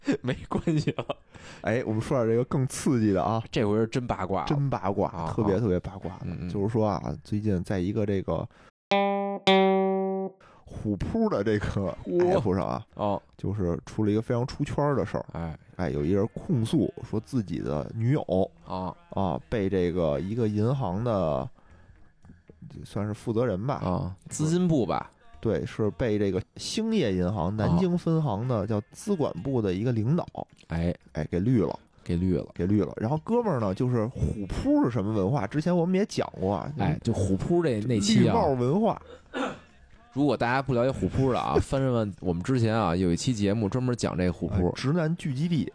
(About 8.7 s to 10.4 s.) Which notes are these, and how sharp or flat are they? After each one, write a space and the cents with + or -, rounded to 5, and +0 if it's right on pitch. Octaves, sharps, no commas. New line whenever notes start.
G3 +25
G3 -40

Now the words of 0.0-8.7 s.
没关系了。哎，我们说点这个更刺激的啊，这回是真八卦，真八卦，特别特别八卦。的。就是说啊，最近在一个这个